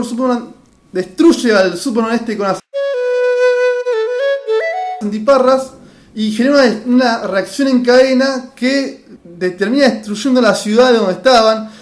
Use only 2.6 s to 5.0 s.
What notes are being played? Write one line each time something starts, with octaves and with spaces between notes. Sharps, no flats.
C#5
B4
B4
A4
B4
C#5
A4
E5
F#5